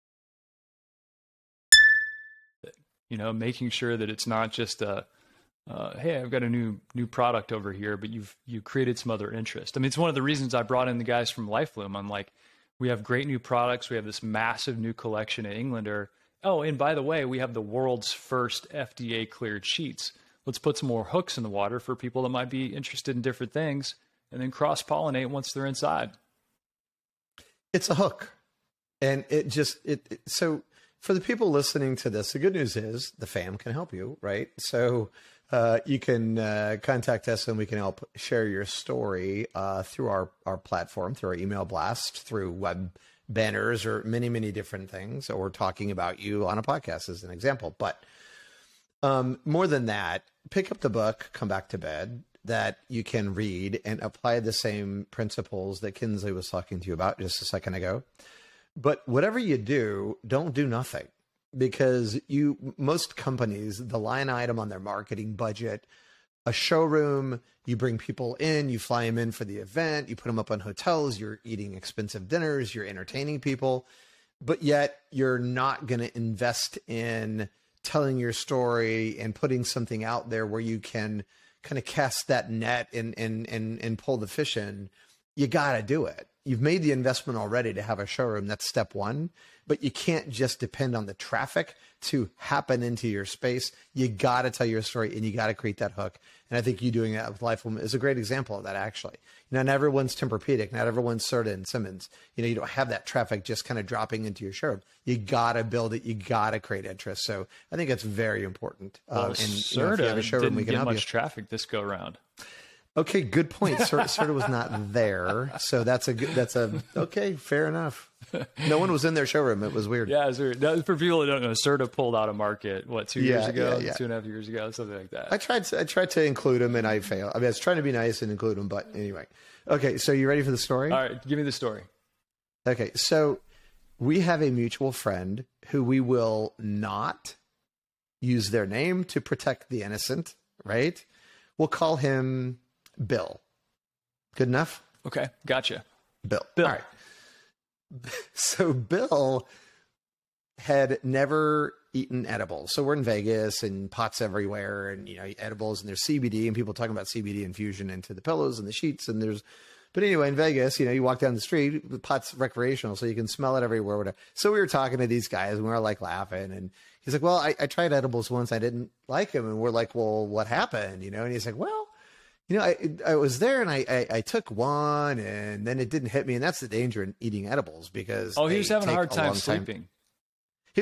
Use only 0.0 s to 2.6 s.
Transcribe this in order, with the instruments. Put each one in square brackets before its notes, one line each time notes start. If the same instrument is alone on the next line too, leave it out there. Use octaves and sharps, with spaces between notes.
[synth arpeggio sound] A6